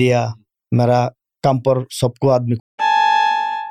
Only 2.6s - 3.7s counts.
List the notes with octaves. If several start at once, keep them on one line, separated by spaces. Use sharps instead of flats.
G#5 A5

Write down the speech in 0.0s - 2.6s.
دیا۔ میرا کام پر سب کو آدمی